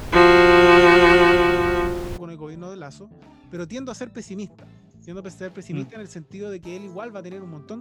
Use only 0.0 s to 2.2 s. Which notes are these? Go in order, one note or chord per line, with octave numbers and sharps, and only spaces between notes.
F3 F#4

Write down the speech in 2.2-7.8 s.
con el gobierno de Lazo, pero tiendo a ser pesimista siendo pesimista en el sentido de que él igual va a tener un montón